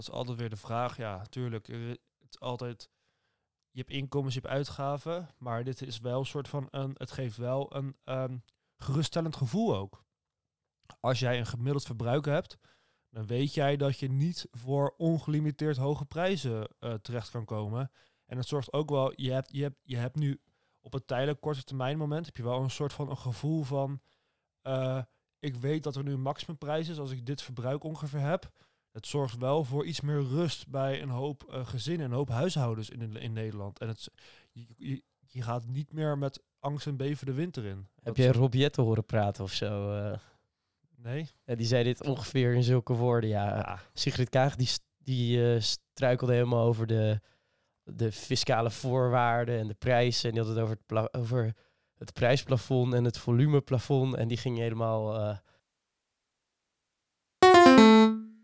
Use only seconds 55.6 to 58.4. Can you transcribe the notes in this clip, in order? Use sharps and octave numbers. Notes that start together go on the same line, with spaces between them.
F#4
F4
C4
A3